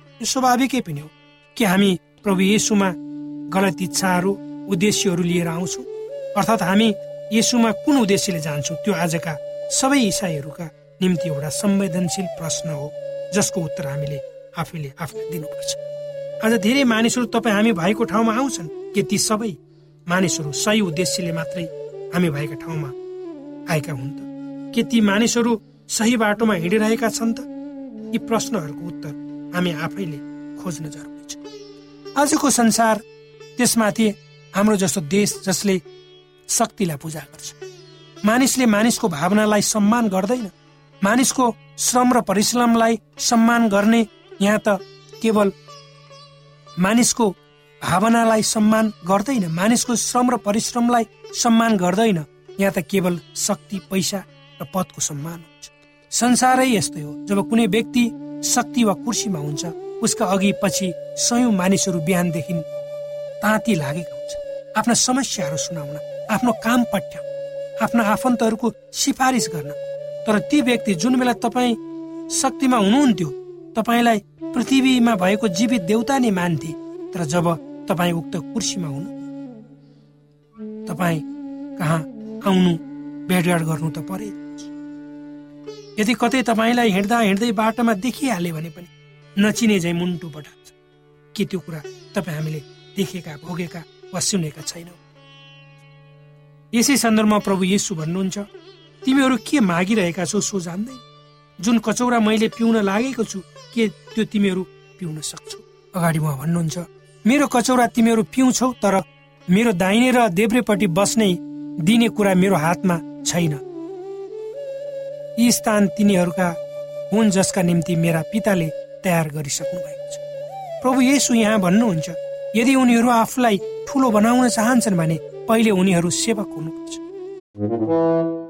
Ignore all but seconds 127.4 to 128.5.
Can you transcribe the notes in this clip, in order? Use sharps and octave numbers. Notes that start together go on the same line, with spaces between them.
G#2
A#2
A2
E3